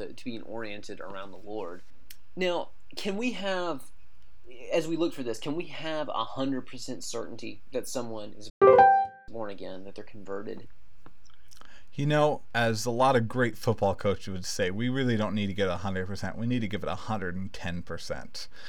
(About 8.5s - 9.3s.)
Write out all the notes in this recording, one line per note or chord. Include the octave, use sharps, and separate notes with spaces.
G4
C5
B4
G5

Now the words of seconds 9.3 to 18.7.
born again, that they're converted? You know, as a lot of great football coaches would say, we really don't need to get 100%. We need to give it 110%.